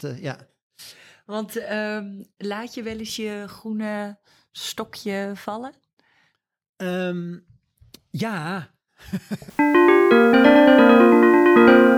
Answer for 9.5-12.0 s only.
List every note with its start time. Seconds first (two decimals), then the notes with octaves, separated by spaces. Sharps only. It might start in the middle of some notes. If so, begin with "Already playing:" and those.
9.59 D4
9.75 F4
9.88 G4
10.11 A#3 A#4
10.33 C4 C5
10.44 D4 D5
10.55 D4 D5
10.67 C4 C5
10.78 A#3 A#4
10.89 A#3 A#4
11.00 F4
11.12 D4
11.23 F4
11.34 D4
11.46 F4
11.56 A#3 A#4
11.67 C4 C5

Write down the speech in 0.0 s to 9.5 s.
eh, ja. Want ehm, laat je wel eens je groene stokje vallen? Ehm, ja.